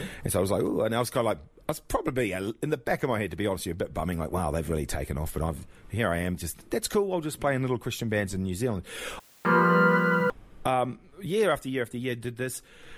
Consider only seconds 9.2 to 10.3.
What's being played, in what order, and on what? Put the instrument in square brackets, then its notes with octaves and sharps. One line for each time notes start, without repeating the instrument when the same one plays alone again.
[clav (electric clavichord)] F3 G3 A#3 [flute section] B4 F6